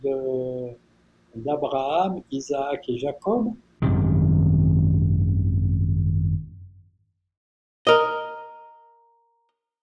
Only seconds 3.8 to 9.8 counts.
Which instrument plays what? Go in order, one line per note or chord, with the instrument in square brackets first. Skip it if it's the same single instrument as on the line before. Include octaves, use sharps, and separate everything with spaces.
[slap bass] G#1 F#2 C3 D#3
[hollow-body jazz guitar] A#4 D#5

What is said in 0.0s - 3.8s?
de- d'Abraham, Isaac et Jacob.